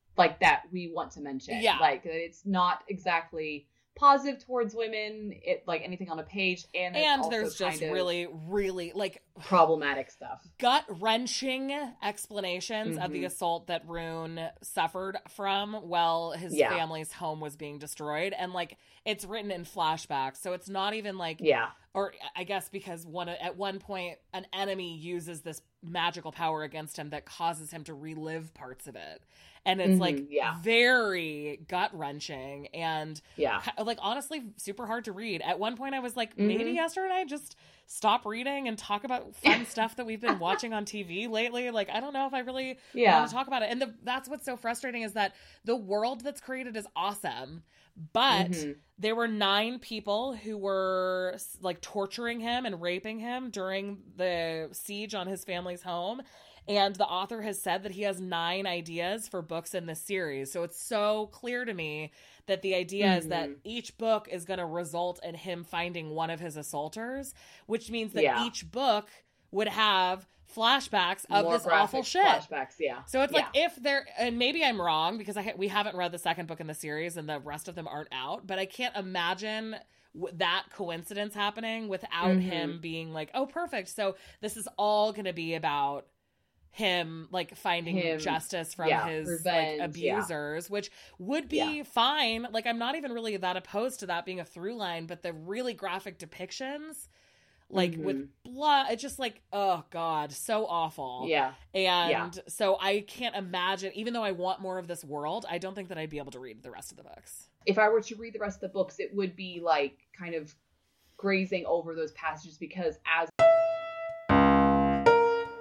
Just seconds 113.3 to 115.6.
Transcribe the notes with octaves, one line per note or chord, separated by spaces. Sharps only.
E5
C#2
A#4